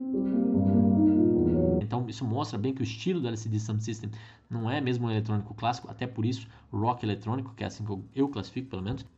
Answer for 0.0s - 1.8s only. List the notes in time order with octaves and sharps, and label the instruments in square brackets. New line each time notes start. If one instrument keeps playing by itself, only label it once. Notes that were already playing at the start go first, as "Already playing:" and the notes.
Already playing: [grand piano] C4
G3
A#3
G2
A#3
D#4
A#2
E2
F#3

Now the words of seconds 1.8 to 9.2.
Então isso mostra bem que o estilo do LCD Sound System não é mesmo um eletrônico clássico, até por isso rock eletrônico, que é assim que eu, eu classifico pelo menos.